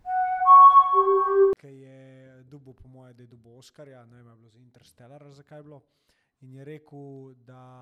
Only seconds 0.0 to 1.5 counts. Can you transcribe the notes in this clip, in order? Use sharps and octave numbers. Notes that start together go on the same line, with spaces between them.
F#5
C#6
G4
G4